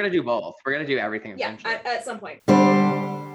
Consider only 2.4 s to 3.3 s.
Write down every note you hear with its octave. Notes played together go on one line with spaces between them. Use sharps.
D3 G3 D4 G4 C5